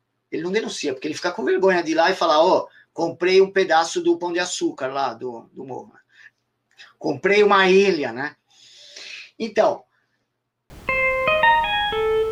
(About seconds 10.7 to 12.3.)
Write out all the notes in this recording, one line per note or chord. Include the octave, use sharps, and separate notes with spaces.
C5
D#5
A#5
G#5
A4